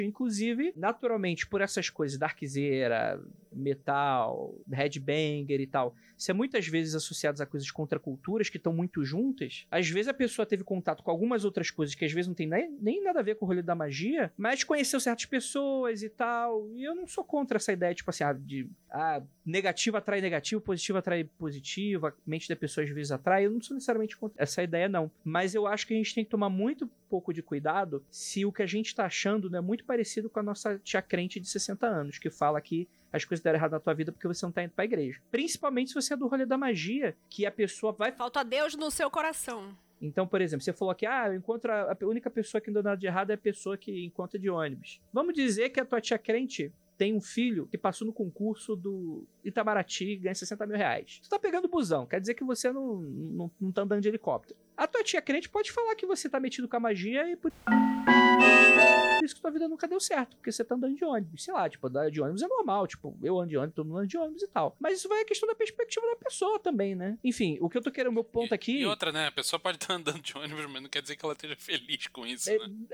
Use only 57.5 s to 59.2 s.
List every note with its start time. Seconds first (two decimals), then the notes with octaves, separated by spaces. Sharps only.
57.67 A3 C4
58.07 A#3 B3 F#4 C#5 B5
58.40 C4 G#4 D#5 E7
58.76 B4 D#5 E5 A5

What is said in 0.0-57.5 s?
Inclusive, naturalmente, por essas coisas, Darkzeira, Metal, Headbanger e tal, ser muitas vezes associados a coisas contraculturas que estão muito juntas, às vezes a pessoa teve contato com algumas outras coisas que às vezes não tem nem, nem nada a ver com o rolê da magia, mas conheceu certas pessoas e tal. E eu não sou contra essa ideia, tipo assim, ah, de ah, negativo atrai negativo, positivo atrai positivo, a mente da pessoa às vezes atrai. Eu não sou necessariamente contra essa ideia, não. Mas eu acho que a gente tem que tomar muito pouco de cuidado se o que a gente está achando não é muito parecido com a nossa tia crente de 60 anos, que fala que as coisas deram errado na tua vida porque você não tá indo pra igreja. Principalmente se você é do rolê da magia, que a pessoa vai. Falta Deus no seu coração. Então, por exemplo, você falou que ah, eu encontro a, a única pessoa que não deu nada de errado é a pessoa que encontra de ônibus. Vamos dizer que a tua tia crente tem um filho que passou no concurso do Itamaraty e ganha 60 mil reais. Tu tá pegando busão, quer dizer que você não, não, não tá andando de helicóptero. A tua tia crente pode falar que você tá metido com a magia e por